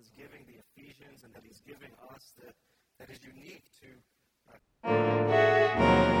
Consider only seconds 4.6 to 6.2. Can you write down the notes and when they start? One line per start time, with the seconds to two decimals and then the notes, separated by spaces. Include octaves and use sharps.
4.84 A2 D3 F3 A#3
5.27 F#4 G#4 E5 F#5
5.75 D#2 B2 F3 F#3 C4 A#4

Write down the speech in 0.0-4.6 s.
is giving the Ephesians and that he's giving us that, that is unique to uh,